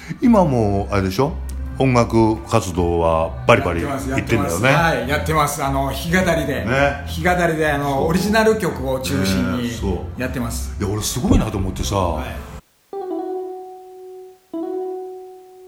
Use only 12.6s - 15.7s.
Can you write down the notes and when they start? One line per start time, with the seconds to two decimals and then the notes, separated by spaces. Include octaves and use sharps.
12.93 G4
13.01 F#4
13.11 E4
13.19 F#4
14.54 E4
14.63 F#4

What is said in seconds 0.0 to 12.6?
今もあれでしょ？音楽活動はバリバリいってんだよね。はいやってます。あの弾き語りで、ね、弾き語りであのオリジナル曲を中心にやってます、ね、いや俺すごいなと思ってさ、はい、